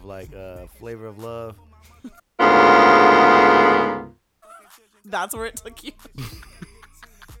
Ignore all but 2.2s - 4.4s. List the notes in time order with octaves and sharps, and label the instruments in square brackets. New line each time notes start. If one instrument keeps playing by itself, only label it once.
[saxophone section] D2 G#2 C#3 B3 F4 A#4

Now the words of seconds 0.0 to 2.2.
like uh Flavor of Love.